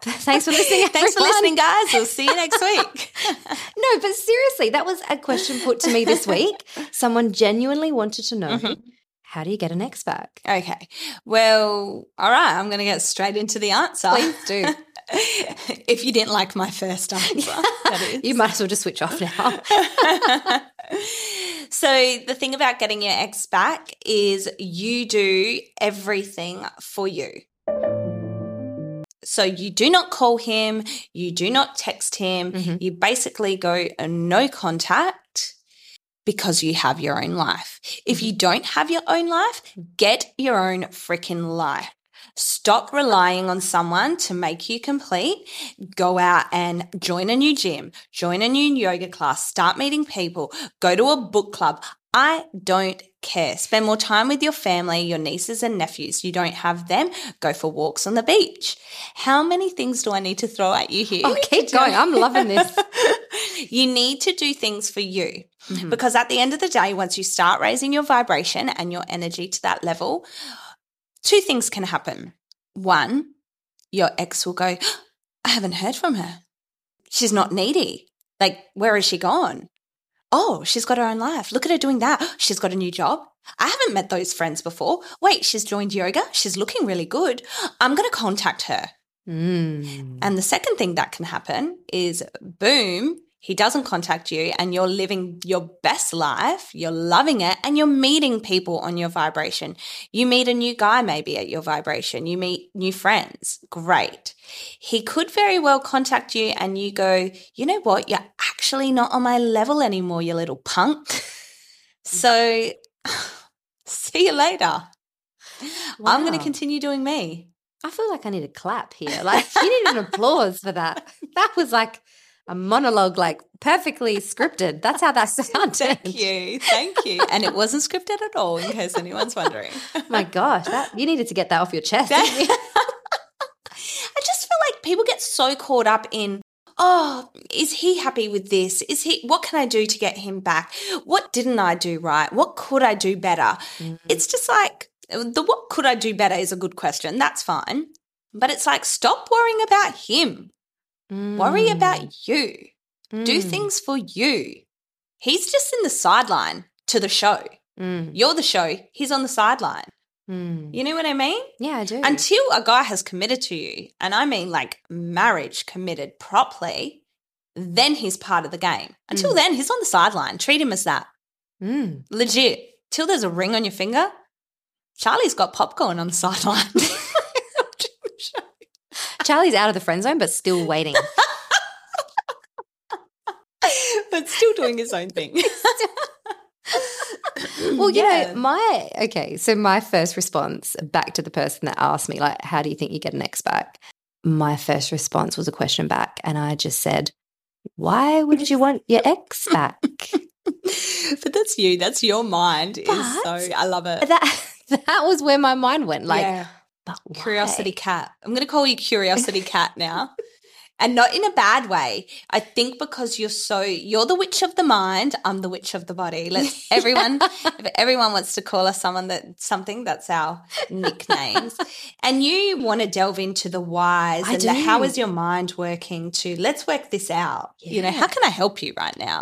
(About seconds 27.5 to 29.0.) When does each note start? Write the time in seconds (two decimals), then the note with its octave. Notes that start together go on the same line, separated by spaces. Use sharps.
27.67 A3 D5
27.76 C5
27.83 A2 D5
28.04 F3
28.23 A2
28.40 A2
28.58 C4
28.77 D#3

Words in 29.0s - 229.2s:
So you do not call him, you do not text him, Mhm. you basically go uh, no contact because you have your own life. If you don't have your own life, get your own freaking life. Stop relying on someone to make you complete. Go out and join a new gym, join a new yoga class, start meeting people, go to a book club. I don't care. Spend more time with your family, your nieces and nephews. You don't have them, go for walks on the beach. How many things do I need to throw at you here? Oh, keep going. I'm loving this. you need to do things for you. Mhm. Because at the end of the day, once you start raising your vibration and your energy to that level, two things can happen. One, your ex will go, I haven't heard from her. She's not needy. Like, where is she gone? Oh, she's got her own life. Look at her doing that. She's got a new job. I haven't met those friends before. Wait, she's joined yoga. She's looking really good. I'm going to contact her. Mm. And the second thing that can happen is boom, he doesn't contact you and you're living your best life, you're loving it, and you're meeting people on your vibration. You meet a new guy maybe at your vibration, you meet new friends. Great. He could very well contact you and you go, you know what, you're actually not on my level anymore, you little punk. So see you later. I'm going to continue doing me. I feel like I need a clap here. Like you need an applause for that. That was like a monologue, like perfectly scripted. That's how that sounded. Thank you. Thank you. And it wasn't scripted at all, in case anyone's wondering. My gosh, that you needed to get that off your chest. That-? I just feel like people get so caught up in, oh, is he happy with this? Is he, what can I do to get him back? What didn't I do right? What could I do better? Mm. It's just like, the what could I do better is a good question. That's fine. But it's like, stop worrying about him. Worry Mm. about you. Do Mm. things for you. He's just in the sideline to the show. Mm. You're the show. He's on the sideline. Mm. You know what I mean? Yeah, I do. Until a guy has committed to you, and I mean like marriage committed properly, then he's part of the game. Until then, he's on the sideline. Treat him as that. Mm. Legit. Till there's a ring on your finger, Charlie's got popcorn on the sideline. Charlie's out of the friend zone, but still waiting. but still doing his own thing. Well, you Yeah. know, my okay, so my first response back to the person that asked me, like, how do you think you get an ex back? My first response was a question back, and I just said, Why would you want your ex back? but that's you. That's your mind. Is so I love it. that that was where my mind went. Like, yeah. But why? Curiosity cat. I'm going to call you Curiosity cat now. And not in a bad way. I think because you're so you're the witch of the mind, I'm the witch of the body. Let's everyone if everyone wants to call us someone that something that's our nicknames. and you want to delve into the whys I and the how is your mind working to let's work this out. You know, how can I help you right now?